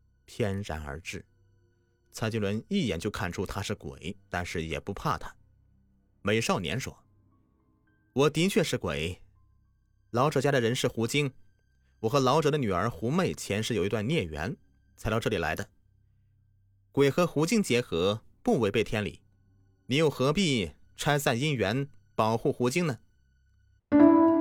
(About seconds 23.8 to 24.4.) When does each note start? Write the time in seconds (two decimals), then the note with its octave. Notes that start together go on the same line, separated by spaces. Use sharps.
23.92 D4
23.99 E4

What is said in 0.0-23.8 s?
翩然而至。蔡金伦一眼就看出他是鬼，但是也不怕他。美少年说：“我的确是鬼，老者家的人是狐精，我和老者的女儿狐媚前世有一段孽缘，才到这里来的。鬼和狐精结合不违背天理，你又何必拆散姻缘，保护狐精呢？